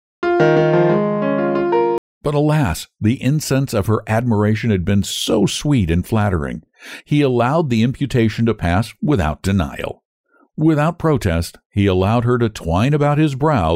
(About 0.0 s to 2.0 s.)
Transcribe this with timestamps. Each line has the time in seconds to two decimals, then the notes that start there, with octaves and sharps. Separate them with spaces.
0.23 F4
0.40 D#3
0.56 D#3
0.73 F3
0.89 G#3
1.22 C#4
1.38 F4
1.55 F4
1.72 A#4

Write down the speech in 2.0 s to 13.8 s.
But alas, the incense of her admiration had been so sweet and flattering, he allowed the imputation to pass without denial. Without protest, he allowed her to twine about his brow